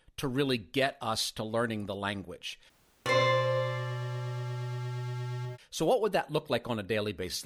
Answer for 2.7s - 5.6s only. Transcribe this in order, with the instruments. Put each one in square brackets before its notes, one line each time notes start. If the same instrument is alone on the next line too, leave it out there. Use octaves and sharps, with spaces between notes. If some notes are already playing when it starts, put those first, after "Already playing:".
[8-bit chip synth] B2 [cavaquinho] C5 D5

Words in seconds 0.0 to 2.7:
to really get us to learning the language.